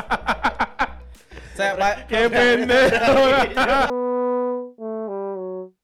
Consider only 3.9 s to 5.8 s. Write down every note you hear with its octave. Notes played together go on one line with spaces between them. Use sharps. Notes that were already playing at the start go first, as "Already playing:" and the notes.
Already playing: B3
A3
G3
F#3